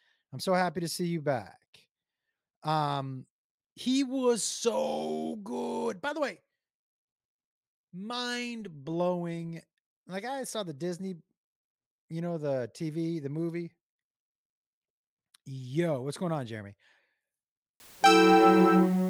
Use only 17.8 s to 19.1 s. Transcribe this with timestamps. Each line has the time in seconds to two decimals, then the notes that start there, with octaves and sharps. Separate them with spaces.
18.04 F#3 E4 A4 G5 E6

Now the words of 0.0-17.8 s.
I'm so happy to see you back. Um, he was so good. By the way, mind blowing. Like I saw the Disney, you know, the TV, the movie. Yo, what's going on, Jeremy?